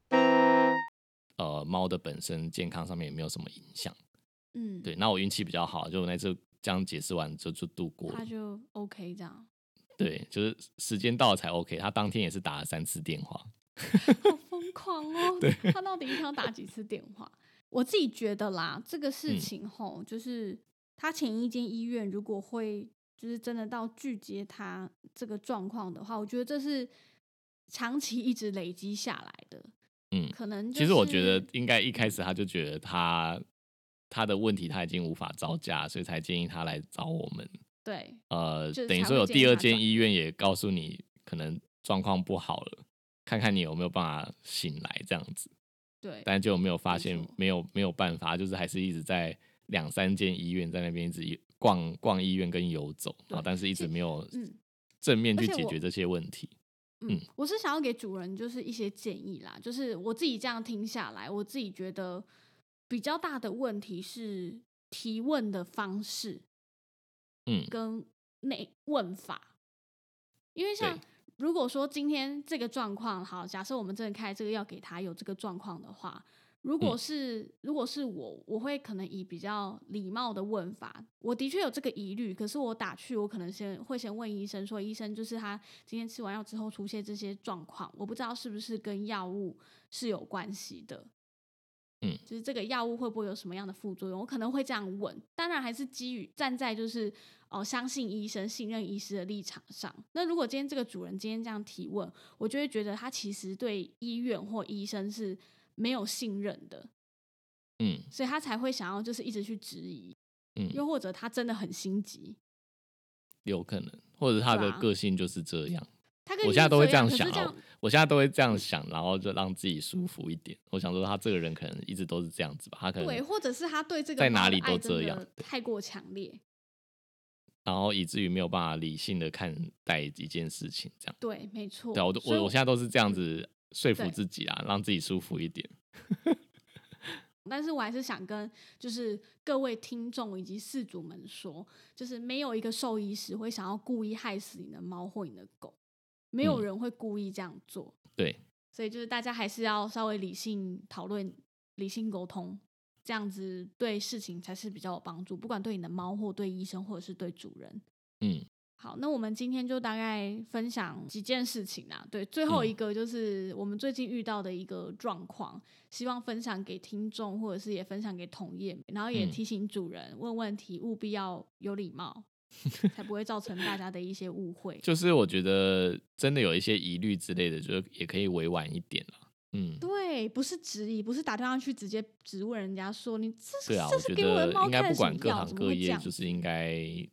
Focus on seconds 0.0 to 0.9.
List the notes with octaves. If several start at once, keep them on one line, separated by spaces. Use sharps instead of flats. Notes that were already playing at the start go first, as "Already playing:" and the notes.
E3 C4 A#5